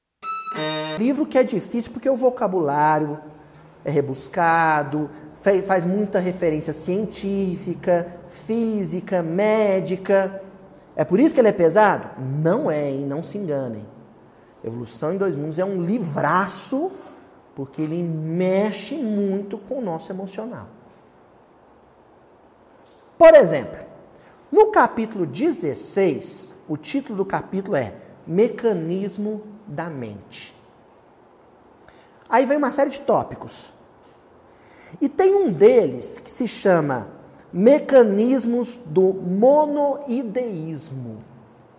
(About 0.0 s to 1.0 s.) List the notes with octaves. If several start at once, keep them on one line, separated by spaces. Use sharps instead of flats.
E6
D#3 A#6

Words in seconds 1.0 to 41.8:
livro que é difícil porque o vocabulário é rebuscado, faz muita referência científica, física, médica. É por isso que ele é pesado? Não é, hein? não se enganem. Evolução em Dois Mundos é um livraço, porque ele mexe muito com o nosso emocional. Por exemplo, no capítulo 16, o título do capítulo é mecanismo da mente. Aí vem uma série de tópicos. E tem um deles que se chama Mecanismos do Monoideísmo.